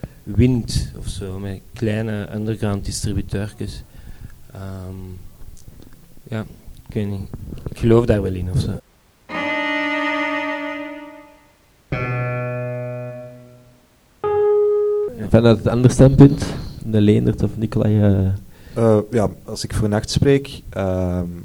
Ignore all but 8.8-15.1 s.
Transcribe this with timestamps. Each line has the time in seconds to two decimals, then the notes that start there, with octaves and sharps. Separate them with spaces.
9.29 D4 D#4
11.92 B2
14.24 G#4